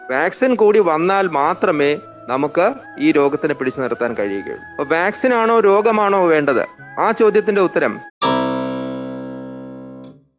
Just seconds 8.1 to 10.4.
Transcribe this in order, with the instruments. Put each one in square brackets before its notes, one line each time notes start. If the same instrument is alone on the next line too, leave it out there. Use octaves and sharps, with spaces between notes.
[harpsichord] C2 E4 A#5 D6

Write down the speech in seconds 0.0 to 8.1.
വാക്സിൻ കൂടി വന്നാൽ മാത്രമേ നമുക്ക് ഈ രോഗത്തിനെ പിടിച്ചു നിർത്താൻ കഴിയുകയുള്ളൂ. വാക്സിൻ ആണോ രോഗമാണോ വേണ്ടത്? ആ ചോദ്യത്തിന്റെ ഉത്തരം